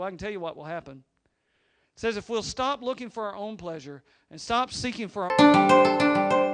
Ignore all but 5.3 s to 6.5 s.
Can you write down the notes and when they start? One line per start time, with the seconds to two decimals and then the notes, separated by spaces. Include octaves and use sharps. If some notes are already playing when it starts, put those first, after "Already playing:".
Already playing: A4 C5
5.39 D4
5.54 G3
5.69 C5
5.85 A4
6.00 D4
6.15 G3
6.30 C5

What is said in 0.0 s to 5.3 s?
Well, I can tell you what will happen. It says if we'll stop looking for our own pleasure and stop seeking for our